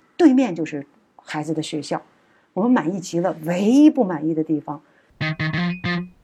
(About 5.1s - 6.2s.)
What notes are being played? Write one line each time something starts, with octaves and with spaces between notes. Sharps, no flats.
D#3
D#3
D#3
F3
F3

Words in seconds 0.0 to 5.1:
对面就是孩子的学校，我们满意极了。唯一不满意的地方，